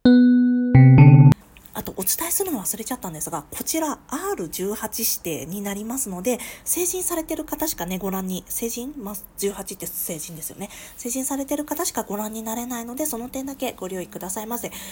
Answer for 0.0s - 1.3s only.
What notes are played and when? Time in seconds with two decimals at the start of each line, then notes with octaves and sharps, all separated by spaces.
0.05 B3
0.75 C3
0.98 D3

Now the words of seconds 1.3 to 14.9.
あとお伝えするの忘れちゃったんですが、こちら R18 指定になりますので、成人されてる方しかね、ご覧に、成人？まあ、18って成人ですよね。成人されてる方しかご覧になれないので、その点だけご留意くださいませ。